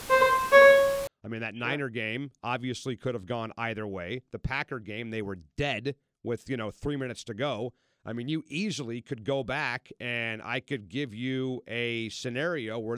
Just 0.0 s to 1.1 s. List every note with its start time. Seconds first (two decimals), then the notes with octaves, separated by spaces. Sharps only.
0.10 C5
0.52 C#5